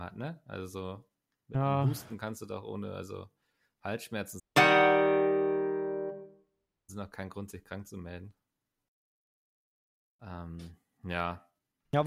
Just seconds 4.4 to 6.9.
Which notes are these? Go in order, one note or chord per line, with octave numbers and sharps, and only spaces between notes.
D#3 G3 F#5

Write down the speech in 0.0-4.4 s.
hat, ne? Also so mit Ja. Husten kannst du doch ohne, also Halsschmerzen